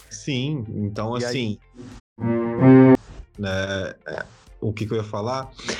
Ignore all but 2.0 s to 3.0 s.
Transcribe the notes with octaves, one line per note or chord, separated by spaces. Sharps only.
A#2
C3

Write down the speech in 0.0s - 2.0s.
Sim, então e assim,